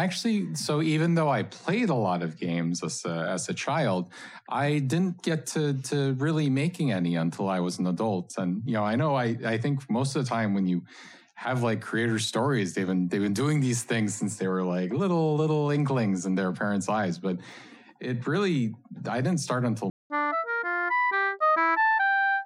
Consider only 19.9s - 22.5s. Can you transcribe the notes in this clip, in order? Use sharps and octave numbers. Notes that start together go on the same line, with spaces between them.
D4
E5
A#4
F4
B5
G4
D#5
E4
A5
G5